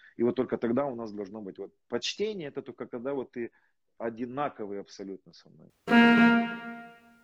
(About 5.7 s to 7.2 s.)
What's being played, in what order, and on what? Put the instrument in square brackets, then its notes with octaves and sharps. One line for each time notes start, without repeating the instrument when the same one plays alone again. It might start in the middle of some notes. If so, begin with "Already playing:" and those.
[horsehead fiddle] A#3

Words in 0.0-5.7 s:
и вот только тогда у нас должно быть вот почтение, это только когда вот ты одинаковые абсолютно со мной.